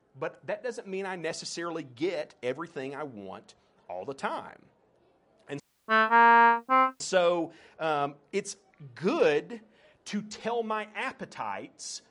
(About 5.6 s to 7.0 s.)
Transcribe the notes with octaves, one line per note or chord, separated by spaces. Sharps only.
A3
A#3
C4